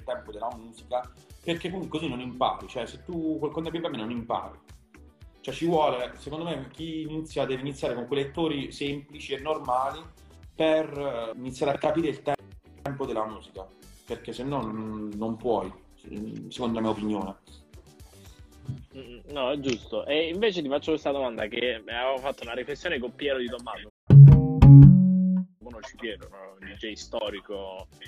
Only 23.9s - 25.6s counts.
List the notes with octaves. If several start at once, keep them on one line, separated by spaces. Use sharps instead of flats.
C#3
D#3 C4
C#3 C#4
F#3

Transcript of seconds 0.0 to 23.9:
tempo della musica, perché comunque così non impari, cioè se tu col conta BPM non impari. Cioè ci vuole, secondo me, chi inizia deve iniziare con quei lettori semplici e normali per eh, iniziare a capire il te- tempo della musica, perché se no non puoi, secondo la mia opinione. No, è giusto. E invece ti faccio questa domanda che avevo fatto una riflessione con Piero Di Tommaso,